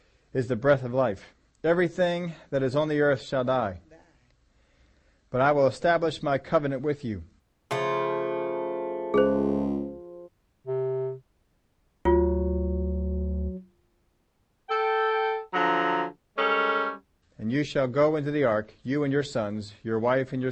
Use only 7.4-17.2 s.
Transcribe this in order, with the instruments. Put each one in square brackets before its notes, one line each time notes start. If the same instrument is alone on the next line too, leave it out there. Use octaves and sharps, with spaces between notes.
[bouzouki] C#3 A3 [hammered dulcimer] F3
[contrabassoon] C#2 [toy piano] G#4 C5
[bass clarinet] C3
[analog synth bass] D2 [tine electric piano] F#3 [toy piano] F4
[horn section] A4 G5
D3 F3 F#3 A#5
G3 G#3 C#4 A4 A#4 C#5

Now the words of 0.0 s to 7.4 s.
is the breath of life. Everything that is on the earth shall die. But I will establish my covenant with you,